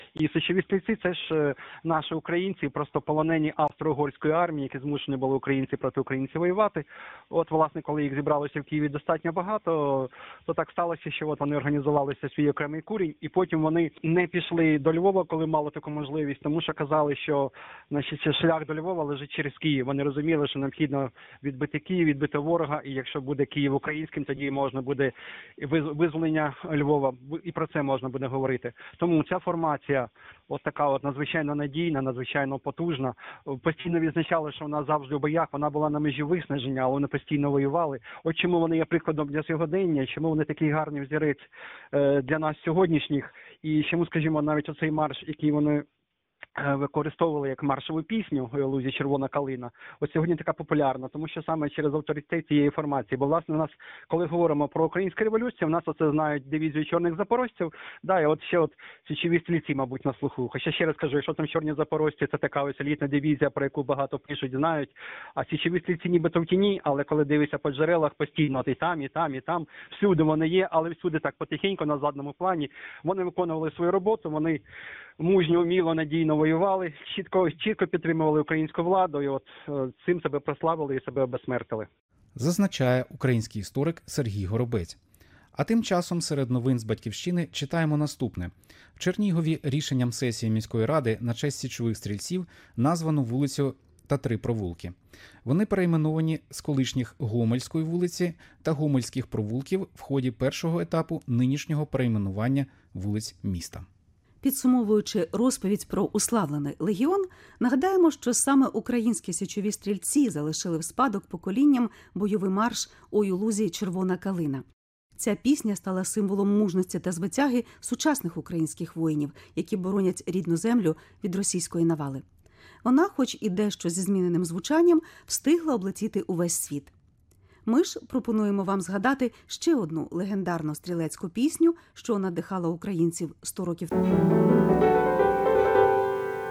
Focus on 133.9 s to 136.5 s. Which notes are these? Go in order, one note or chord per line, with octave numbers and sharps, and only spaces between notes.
F#3 A3
E3 G3
F#3 A3
G3 B3
D4 F#4
F#4 A4
B4
C5
G4 B4
A4 C5
G4 B4
A4 C5
G4 B4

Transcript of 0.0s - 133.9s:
І сечові стрільці це ж е, наші українці, просто полонені австро-угорської армії, які змушені були українці проти українців воювати. От, власне, коли їх зібралося в Києві достатньо багато, то так сталося, що от вони організувалися свій окремий курінь, і потім вони не пішли до Львова, коли мали таку можливість, тому що казали, що значить шлях до Львова лежить через Київ. Вони розуміли, що необхідно відбити Київ, відбити ворога, і якщо буде Київ українським, тоді можна буде визволення Львова, і про це можна буде говорити. Тому ця формація, от така от надзвичайно надійна, надзвичайно потужна. Постійно відзначали, що вона завжди у боях, вона була на межі виснаження, але вони постійно воювали. От чому вони є прикладом для сьогодення, чому вони такий гарний взірець е, для нас сьогоднішніх, і чому, скажімо, навіть оцей марш, який вони. Е, Використовували як маршову пісню лузі червона калина. От сьогодні така популярна, тому що саме через авторитет цієї інформації. Бо власне у нас, коли говоримо про українську революцію, у нас оце знають дивізію чорних запорожців. Да, і от ще от січові стрільці, мабуть, на слуху. Хоча ще раз кажу, якщо там чорні запорожці, це така ось елітна дивізія, про яку багато пишуть, знають. А січові стрільці нібито в тіні, але коли дивишся по джерелах, постійно от і там, і там, і там, всюди вони є, але всюди так потихеньку на задному плані. Вони виконували свою роботу, вони мужньо, вміло, надійно воювали, чітко, чітко підтримували українську владу, і от е, цим себе прославили і себе обесмертили. зазначає український історик Сергій Горобець. А тим часом серед новин з батьківщини читаємо наступне: в Чернігові рішенням сесії міської ради на честь січових стрільців названо вулицю та три провулки. Вони перейменовані з колишніх Гомельської вулиці та Гомельських провулків в ході першого етапу нинішнього перейменування вулиць міста. Підсумовуючи розповідь про уславлений легіон, нагадаємо, що саме українські січові стрільці залишили в спадок поколінням бойовий марш «Ой у лузі червона калина. Ця пісня стала символом мужності та звитяги сучасних українських воїнів, які боронять рідну землю від російської навали. Вона, хоч і дещо зі зміненим звучанням, встигла облетіти увесь світ. Ми ж пропонуємо вам згадати ще одну легендарну стрілецьку пісню, що надихала українців 100 років